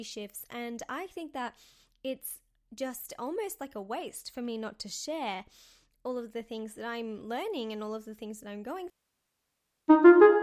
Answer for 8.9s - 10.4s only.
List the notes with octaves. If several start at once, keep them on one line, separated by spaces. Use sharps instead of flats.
D#4
F4
G#4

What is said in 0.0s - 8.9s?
shifts and I think that it's just almost like a waste for me not to share all of the things that I'm learning and all of the things that I'm going